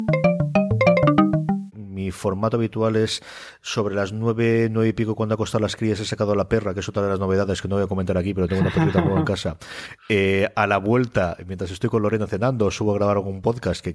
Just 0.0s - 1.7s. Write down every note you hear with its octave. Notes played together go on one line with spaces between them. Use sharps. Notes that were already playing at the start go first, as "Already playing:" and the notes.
Already playing: A3
D#3 C5
F3 D5
D3
G3 D#5
A2
C5
F3 D5
C5
D3 D4
G3 D#4
D#3
G3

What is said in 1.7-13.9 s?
Mi formato habitual es sobre las nueve, nueve y pico cuando ha costado las crías he sacado a la perra, que es otra de las novedades que no voy a comentar aquí, pero tengo una perrita en casa. Eh, a la vuelta, mientras estoy con Lorena cenando, subo a grabar algún podcast que,